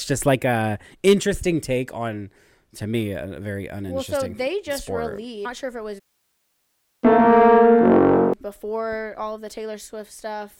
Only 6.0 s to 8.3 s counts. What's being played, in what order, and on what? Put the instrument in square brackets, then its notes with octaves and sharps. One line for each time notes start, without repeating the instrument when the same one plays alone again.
[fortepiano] A3 [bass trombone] A#3
[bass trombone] F#1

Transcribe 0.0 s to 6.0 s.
just like a interesting take on to me a very uninteresting. well, so they just sport. released. Not sure if it was